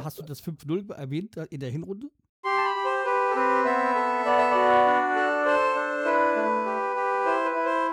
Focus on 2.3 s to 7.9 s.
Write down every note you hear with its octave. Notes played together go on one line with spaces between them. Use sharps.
G4 C6
A5
B5
G4
C5
G4 B4
A4
C4 B4
B3 E5
A4
B3 D5
E5
F#4 D5
D4
A4
A4 C5
D4
E4 B4
A3
G4
G4
E4 C5
B4
E4
C5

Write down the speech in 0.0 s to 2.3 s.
hast du das 5-0 erwähnt äh, in der Hinrunde